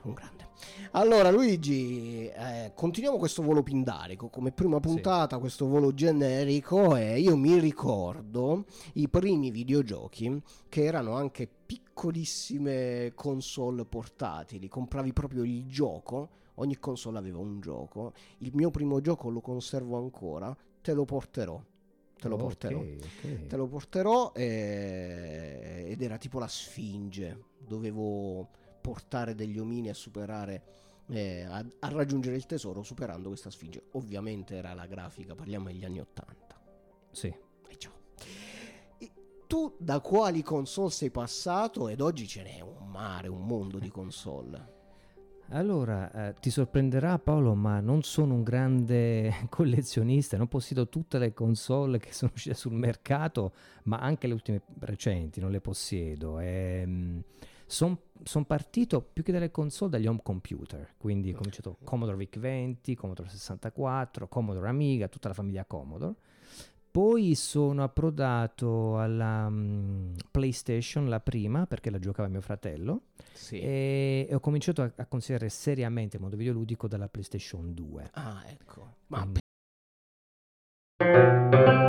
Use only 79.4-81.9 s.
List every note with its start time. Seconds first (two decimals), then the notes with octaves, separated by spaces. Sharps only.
81.00 F3
81.14 B2
81.52 C3
81.66 C4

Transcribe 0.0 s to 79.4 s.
un grande. Allora, Luigi, eh, continuiamo questo volo pindarico come prima puntata, sì. questo volo generico. E io mi ricordo i primi videogiochi che erano anche piccoli piccolissime console portatili, compravi proprio il gioco, ogni console aveva un gioco, il mio primo gioco lo conservo ancora, te lo porterò. Te lo Ok, porterò. ok. Te lo porterò eh, ed era tipo la Sfinge. Dovevo portare degli omini a superare, eh, a, a raggiungere il tesoro superando questa Sfinge. Ovviamente era la grafica, parliamo degli anni 80. Sì. E ciao. E tu da quali console sei passato? Ed oggi ce n'è un mare, un mondo di console. Allora, eh, ti sorprenderà Paolo, ma non sono un grande collezionista, non possiedo tutte le console che sono uscite sul mercato, ma anche le ultime recenti non le possiedo. Sono partito più che dalle console dagli home computer, quindi ho cominciato Commodore VIC-20, Commodore 64, Commodore Amiga, tutta la famiglia Commodore. Poi sono approdato alla mm, PlayStation, la prima, perché la giocava mio fratello. Sì. E, e ho cominciato a, a considerare seriamente il mondo videoludico dalla PlayStation 2. Ah, ecco. Ma Quindi-